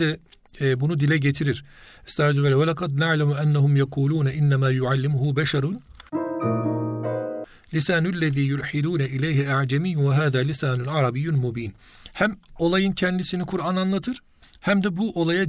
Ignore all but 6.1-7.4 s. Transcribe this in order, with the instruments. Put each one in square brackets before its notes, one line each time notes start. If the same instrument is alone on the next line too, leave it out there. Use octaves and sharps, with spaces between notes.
[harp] D#4 E4 C5
A#2 A3 F#4 A#4 D#6 D7
D#4 G#4
B4 C5 D#5 F5 F#5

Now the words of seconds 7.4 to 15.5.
lisanullezî yulhidûne ileyhi a'cemiyyun ve hâzâ lisanun arabiyyun mubin. Hem olayın kendisini Kur'an anlatır hem de bu olaya